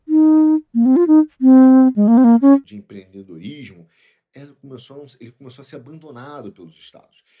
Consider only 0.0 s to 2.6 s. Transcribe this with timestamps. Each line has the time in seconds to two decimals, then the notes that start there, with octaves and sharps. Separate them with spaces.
0.08 D#4
0.74 A#3
0.85 C4
0.96 F4
1.08 D#4
1.41 C4
1.96 G#3
2.08 A#3
2.17 C4
2.24 A#3
2.42 C#4